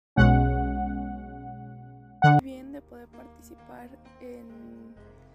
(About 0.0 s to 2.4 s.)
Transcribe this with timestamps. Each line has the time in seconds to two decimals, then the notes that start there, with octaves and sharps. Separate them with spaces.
0.16 B1 B2 G#3 C#4 F#5
2.22 D3 F#5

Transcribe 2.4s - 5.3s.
bien de poder participar en,